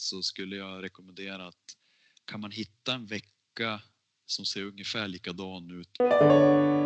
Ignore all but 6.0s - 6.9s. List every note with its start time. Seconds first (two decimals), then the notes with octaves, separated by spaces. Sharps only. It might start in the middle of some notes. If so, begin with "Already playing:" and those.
Already playing: B3
6.11 D5
6.21 D3
6.30 C#5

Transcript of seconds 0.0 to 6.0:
så skulle jag rekommendera att kan man hitta en vecka som ser ungefär likadan ut